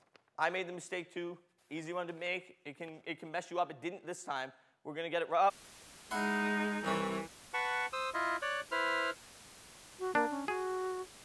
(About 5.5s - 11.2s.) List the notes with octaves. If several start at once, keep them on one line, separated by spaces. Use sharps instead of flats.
G#3 D#4 E4 F#5 C6
C2 C3 E3 C#5
B4 F#5 A5 C#6
C5 D#6 E6
E4 F4 D#5
C#5 D5 F#6
E4 B4 C5 F6
F#4
A#3 D4
C#4
F#4 G#4